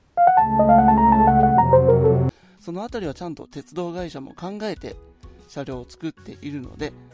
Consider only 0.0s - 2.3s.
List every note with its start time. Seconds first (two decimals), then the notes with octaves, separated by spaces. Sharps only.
0.17 F5
0.27 F#5
0.37 C#2 C#3 A3 A5
0.59 D#5
0.69 F5
0.78 F#5
0.88 A5
0.98 A#5
1.12 A5
1.27 F#5
1.43 F#5
1.58 F2 C3 F#3 A#5
1.73 C5
1.88 A#4
2.04 A4